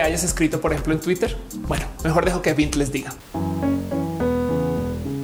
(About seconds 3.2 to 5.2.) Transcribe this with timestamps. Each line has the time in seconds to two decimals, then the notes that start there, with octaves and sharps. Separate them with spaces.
3.34 F#2 E3
3.62 F#1 C#4
3.91 F#2 E3 C#4
4.19 E1 B3
4.49 E2 C#3
4.76 E1
5.05 C#3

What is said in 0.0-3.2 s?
hayas escrito, por ejemplo, en Twitter, bueno, mejor dejo que Vint les diga.